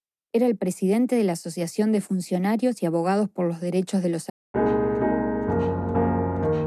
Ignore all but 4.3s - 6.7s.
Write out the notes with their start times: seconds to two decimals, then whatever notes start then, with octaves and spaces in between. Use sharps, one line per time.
4.54 C2 A#2 G#3 D#4 G#4
5.01 C2 A#2 G#3 D#4 G#4
5.48 F#1 F#2 F3 A#3
5.94 F#1 F#2 F3 A#3
6.41 D#2 D#3 A#3